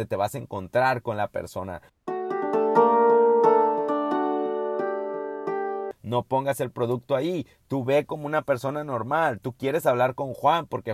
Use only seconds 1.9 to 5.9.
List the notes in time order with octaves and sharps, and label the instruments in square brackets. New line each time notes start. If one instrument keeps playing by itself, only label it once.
[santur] A3 F#4
G4
D4
A3 A4
A3 A#3 A#4
A3
A3 D4 A4
A3
D4 D5
D4 F#4 F#5
D4
A3 G4 G5
A3
A3 G4 G5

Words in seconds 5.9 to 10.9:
No pongas el producto ahí. Tú ve como una persona normal. Tú quieres hablar con Juan porque